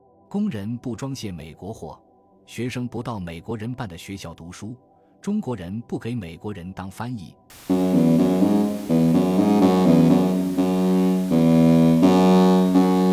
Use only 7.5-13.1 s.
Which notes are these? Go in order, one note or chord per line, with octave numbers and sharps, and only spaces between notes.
F#2
E2
F#2
G#2
E2
F#2
G#2
F#2
E2
F#2
F#2
E2
F#2
F#2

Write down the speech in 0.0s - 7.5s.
工人不装卸美国货，学生不到美国人办的学校读书，中国人不给美国人当翻译。